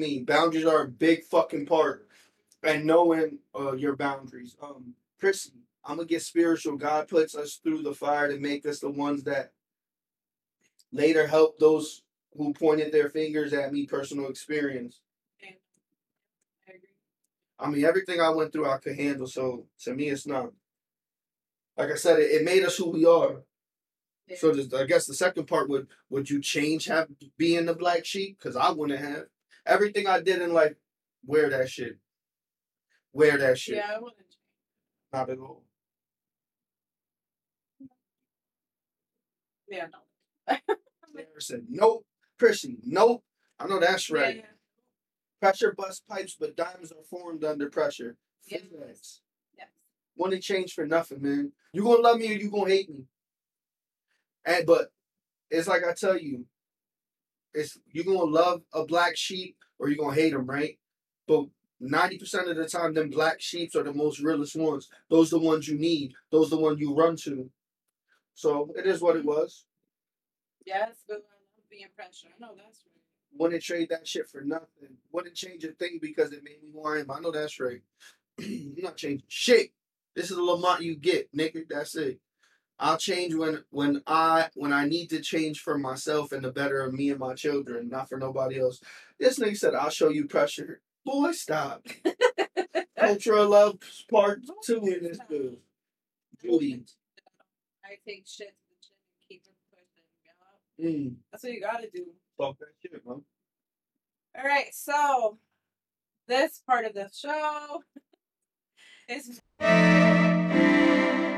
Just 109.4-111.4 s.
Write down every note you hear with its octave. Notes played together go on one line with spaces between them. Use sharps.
F3 A3 D#4 D5 E5
G3 C4 D4 E4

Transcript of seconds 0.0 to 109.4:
me. Boundaries are a big fucking part. And knowing uh, your boundaries. Um, Chrissy, I'm gonna get spiritual. God puts us through the fire to make us the ones that later help those who pointed their fingers at me. Personal experience. I mean, everything I went through, I could handle. So to me, it's not. Like I said, it, it made us who we are. Yeah. So this, I guess the second part would would you change have being the black sheep? Because I wouldn't have. Everything I did in life, wear that shit. Wear that shit. Yeah, I wouldn't. change. Not at all. Yeah, no. Said nope. Christian, nope. I know that's right. Yeah, Pressure bust pipes, but diamonds are formed under pressure. Yes. Yes. Wouldn't change for nothing, man. You gonna love me or you gonna hate me. And but it's like I tell you, it's you gonna love a black sheep or you gonna hate him, right? But ninety percent of the time, them black sheeps are the most realest ones. Those are the ones you need. Those are the ones you run to. So it is what it was. Yes, but I love being pressure. I know that's right. Wouldn't trade that shit for nothing. Wouldn't change a thing because it made me who I am. I know that's right. You're not changing shit. This is the Lamont you get, nigga. That's it. I'll change when when I when I need to change for myself and the better of me and my children, not for nobody else. This nigga said I'll show you pressure. Boy, stop. Ultra love part two in this dude. Judy. I take shit to the chin and keep it. Mm, That's what you gotta do. talk that shit, man. All right, so this part of the show is